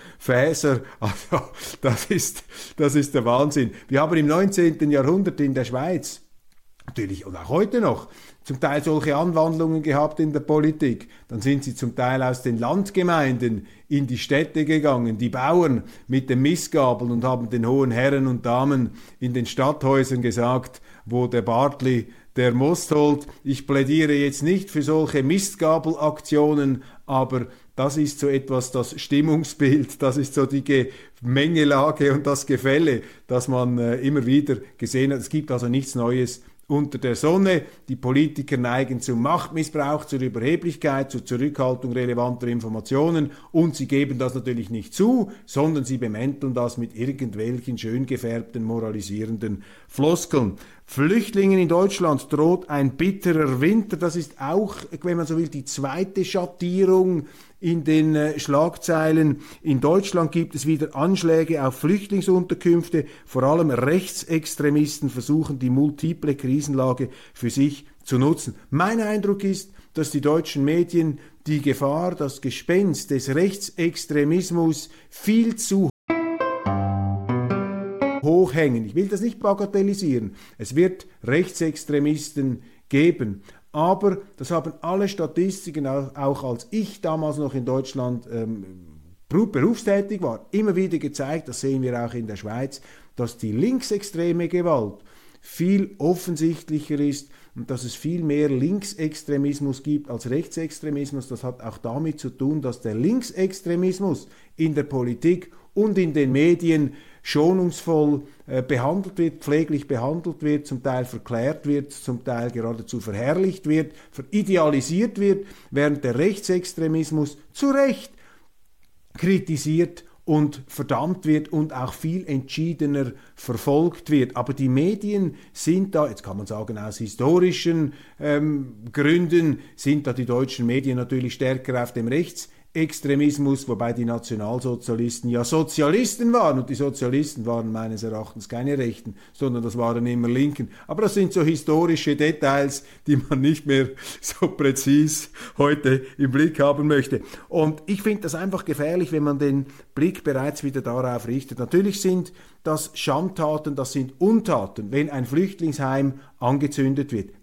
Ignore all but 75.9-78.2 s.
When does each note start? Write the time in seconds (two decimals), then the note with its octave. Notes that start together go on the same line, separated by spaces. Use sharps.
76.10 E4
76.40 C5
76.66 G2
77.29 B2
77.50 G3
78.02 C#4